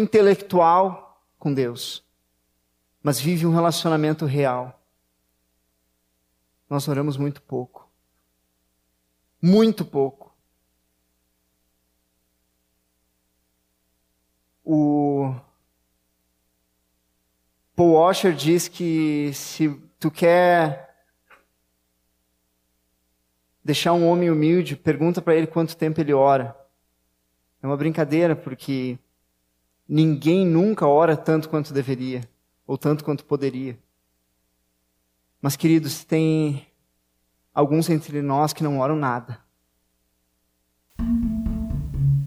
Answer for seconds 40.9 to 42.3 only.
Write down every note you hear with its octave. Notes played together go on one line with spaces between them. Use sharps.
A#3
A3
A3
D3
C#3